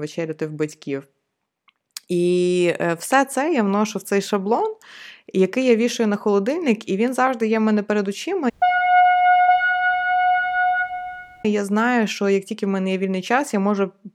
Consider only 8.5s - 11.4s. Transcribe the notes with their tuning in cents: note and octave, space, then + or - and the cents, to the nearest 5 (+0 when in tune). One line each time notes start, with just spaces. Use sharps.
F#5 -40
F#5 -30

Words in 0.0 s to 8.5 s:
вечеряти в батьків. І е, все це я вношу в цей шаблон, який я вішаю на холодильник, і він завжди є в мене перед очима.